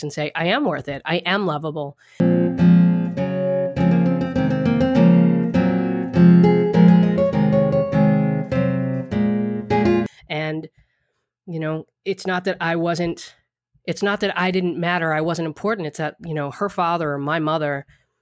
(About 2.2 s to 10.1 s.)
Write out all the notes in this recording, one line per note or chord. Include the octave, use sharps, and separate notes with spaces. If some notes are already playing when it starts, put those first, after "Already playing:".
Already playing: A#2 F3 G#3 C4
A#2 F3 G#3
C#3 F#3 C#4
C#3 F3 G#3 C4
A#3
C4
C4
C3 D#3 G#3 C4
C4
A#3
C4
C#3 F3 G#3 A#3
A#2 F#3 C4
C3 F3 G#3
G#4
A#2 F3 G#3 A#4
G#4
D#5
C#5
C3 D#3 G#3 A#4
C#5
C#5
C3 D#3 G#3
C3 F#3 C5
A#2 G#3
A#2 G#3 G#4
F4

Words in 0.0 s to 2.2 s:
and say I am worth it. I am lovable.